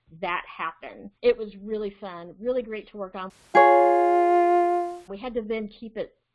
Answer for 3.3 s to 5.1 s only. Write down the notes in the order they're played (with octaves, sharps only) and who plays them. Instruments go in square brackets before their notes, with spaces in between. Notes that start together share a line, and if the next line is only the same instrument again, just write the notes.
[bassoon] F4 [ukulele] G#4 C#5